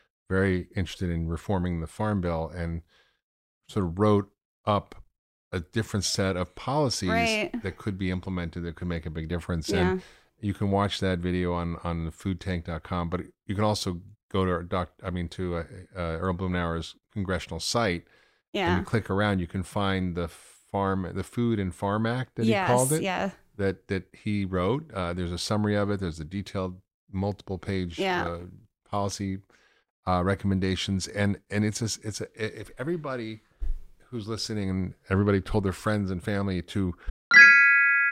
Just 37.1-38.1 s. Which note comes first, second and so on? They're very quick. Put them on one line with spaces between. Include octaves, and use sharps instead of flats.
F6 B6 G#6 D#7 C#7